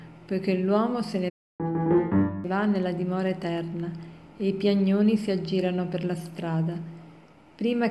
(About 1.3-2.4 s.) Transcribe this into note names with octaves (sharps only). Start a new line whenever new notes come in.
E3
E3
E3
F3
G2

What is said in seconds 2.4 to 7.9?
va nella dimora eterna e i piagnoni si aggirano per la strada. Prima